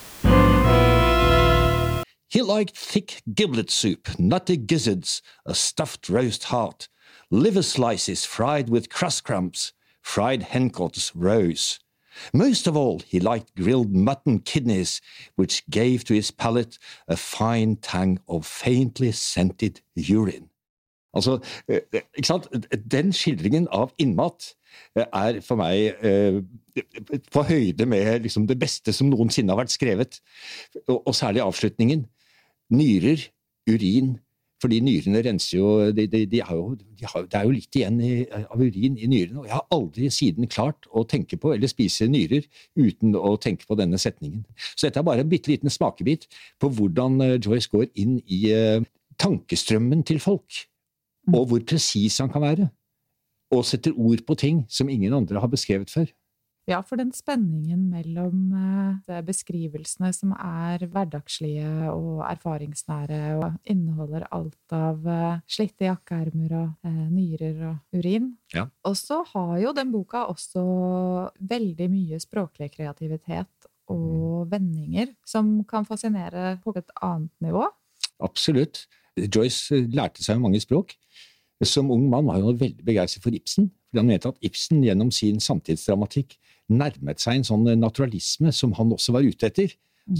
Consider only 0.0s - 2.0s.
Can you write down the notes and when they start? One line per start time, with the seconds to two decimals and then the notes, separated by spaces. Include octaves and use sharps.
0.24 A#1 G#2 F3 F#3 G#3 B3 D4 C5
0.64 A#2 B3 E4 F4 E5
1.22 D#1 B4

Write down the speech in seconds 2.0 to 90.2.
He liked thick giblet soup, nutty gizzards, a stuffed roast heart, liver slices fried with crust crumbs, fried hencots roes, most of all, he liked grilled mutton kidneys, which gave to his palate a fine tang of faintly scented urine. Altså, ikke sant? Den skildringen av innmat er for meg eh, på høyde med liksom, det beste som noensinne har vært skrevet. Og, og særlig avslutningen. Nyrer, urin, fordi nyrene renser jo de, de, de jo, har, Det er jo litt igjen i, av urin i nyrene. Og jeg har aldri siden klart å tenke på eller spise nyrer uten å tenke på denne setningen. Så dette er bare en bitte liten smakebit på hvordan eh, Joyce går inn i uh, tankestrømmen til folk. Og hvor presis han kan være. Og setter ord på ting som ingen andre har beskrevet før. Ja, for den spenningen mellom eh, beskrivelsene som er hverdagslige og erfaringsnære, og inneholder alt av eh, slitte jakkeermer og eh, nyrer og urin. Ja. Og så har jo den boka også veldig mye språklig kreativitet og vendinger som kan fascinere på et annet nivå. Absolutt. Joyce lærte seg mange språk. Som ung mann var hun veldig begeistret for Ibsen. fordi Han mente at Ibsen gjennom sin samtidsdramatikk nærmet seg en sånn naturalisme som han også var ute etter. Mm.